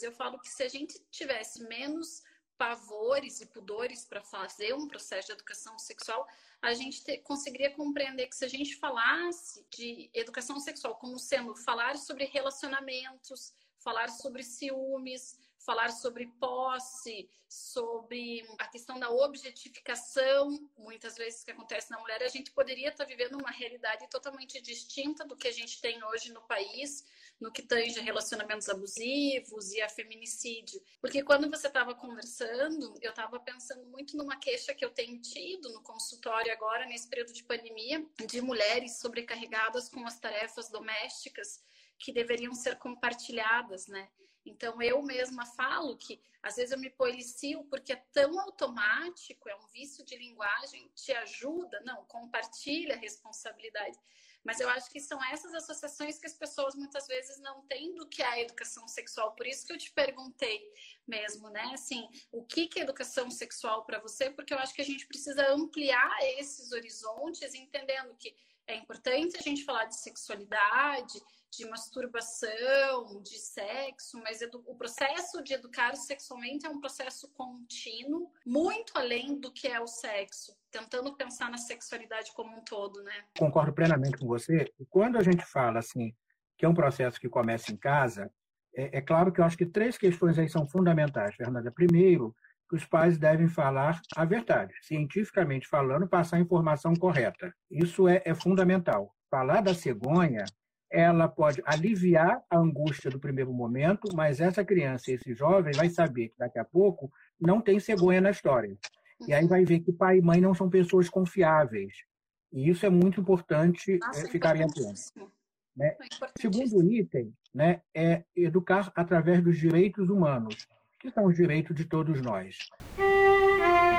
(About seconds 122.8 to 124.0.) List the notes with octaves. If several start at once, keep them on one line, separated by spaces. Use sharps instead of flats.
G4
F4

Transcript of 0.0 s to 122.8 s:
Eu falo que se a gente tivesse menos pavores e pudores para fazer um processo de educação sexual, a gente te, conseguiria compreender que se a gente falasse de educação sexual como sendo falar sobre relacionamentos, falar sobre ciúmes, falar sobre posse, sobre a questão da objetificação, muitas vezes que acontece na mulher, a gente poderia estar vivendo uma realidade totalmente distinta do que a gente tem hoje no país, no que tange a relacionamentos abusivos e a feminicídio. Porque quando você estava conversando, eu estava pensando muito numa queixa que eu tenho tido no consultório agora, nesse período de pandemia, de mulheres sobrecarregadas com as tarefas domésticas que deveriam ser compartilhadas, né? Então eu mesma falo que às vezes eu me policio porque é tão automático, é um vício de linguagem, te ajuda, não, compartilha a responsabilidade. Mas eu acho que são essas associações que as pessoas muitas vezes não têm do que é a educação sexual. Por isso que eu te perguntei mesmo, né? Assim, o que é educação sexual para você? Porque eu acho que a gente precisa ampliar esses horizontes, entendendo que é importante a gente falar de sexualidade, de masturbação, de sexo, mas o processo de educar sexualmente é um processo contínuo, muito além do que é o sexo, tentando pensar na sexualidade como um todo, né? Concordo plenamente com você. Quando a gente fala assim que é um processo que começa em casa, é, é claro que eu acho que três questões aí são fundamentais, Fernanda. Primeiro, que os pais devem falar a verdade, cientificamente falando, passar a informação correta. Isso é, é fundamental. Falar da cegonha, ela pode aliviar a angústia do primeiro momento, mas essa criança, esse jovem, vai saber que daqui a pouco não tem cegonha na história. E aí vai ver que pai e mãe não são pessoas confiáveis. E isso é muito importante Nossa, é, ficarem atentos. Né? Segundo item né, é educar através dos direitos humanos que são os direitos de todos nós.